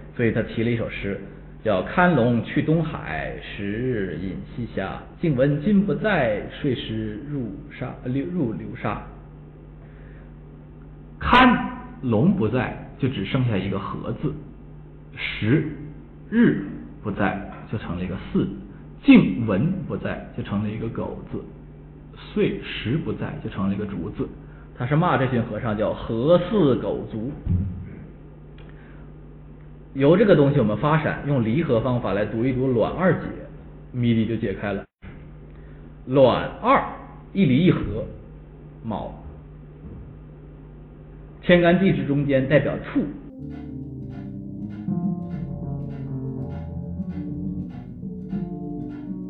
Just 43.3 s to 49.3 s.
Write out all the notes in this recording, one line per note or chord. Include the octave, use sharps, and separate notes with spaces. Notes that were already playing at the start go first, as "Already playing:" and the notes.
Already playing: C4
D2
D#3
C3
C3
G#1
G2
G2
E3
G#2
G#2
F3
F3
E2
F#1
E2
C#3
A3
C3
C3
A3
E2
E2
F1
F1
F#3
D3
F#1
F#2
B3
B2
B2
B1
G1
F3
D3
D3
B2
D#4
F#3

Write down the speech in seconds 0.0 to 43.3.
所以他提了一首诗。叫看龙去东海，时日隐西虾。静闻今不在，睡时入沙流入流沙。看龙不在，就只剩下一个和字。时日不在，就成了一个四。静闻不在，就成了一个狗字。岁时不在，就成了一个竹字。他是骂这群和尚叫和四狗族。由这个东西我们发闪，用离合方法来读一读卵二解，谜底就解开了。卵二一离一合，卯，天干地支中间代表兔，